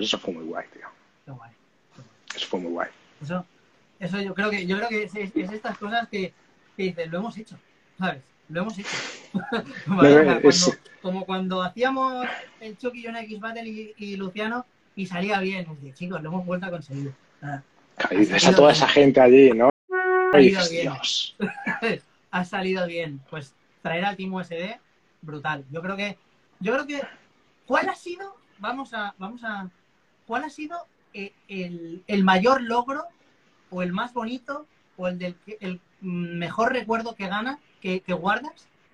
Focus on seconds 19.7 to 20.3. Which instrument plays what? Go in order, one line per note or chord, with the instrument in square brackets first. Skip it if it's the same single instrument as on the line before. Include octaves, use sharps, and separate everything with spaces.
[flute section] F#4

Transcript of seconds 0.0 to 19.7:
Eso fue muy guay, tío. Qué guay. Eso fue muy guay. Eso, eso yo creo que yo creo que es, es- es estas cosas que, que dices, lo hemos hecho, ¿sabes? Lo hemos hecho. Vale, cuando- es- como cuando hacíamos el Chucky John X Battle y, y Luciano y salía bien, de, chicos, lo hemos vuelto a conseguir. Ah, Y ves a toda esa gente allí, ¿no?